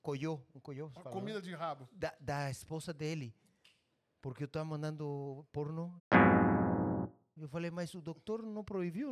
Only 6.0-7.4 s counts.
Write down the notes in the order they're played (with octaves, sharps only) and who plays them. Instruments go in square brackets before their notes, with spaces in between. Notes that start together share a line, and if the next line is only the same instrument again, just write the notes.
[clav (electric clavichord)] B1 F2 G#2 B2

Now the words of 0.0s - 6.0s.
coiô. Um coiô, Uma comida de rabo. da, da esposa dele. Porque eu estava mandando porno.